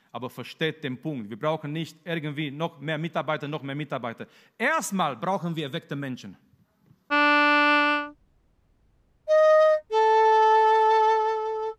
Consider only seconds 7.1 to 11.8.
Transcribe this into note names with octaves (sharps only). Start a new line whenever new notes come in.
D4
D#5
A4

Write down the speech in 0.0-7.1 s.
Aber versteht den Punkt. Wir brauchen nicht irgendwie noch mehr Mitarbeiter, noch mehr Mitarbeiter. Erstmal brauchen wir erweckte Menschen.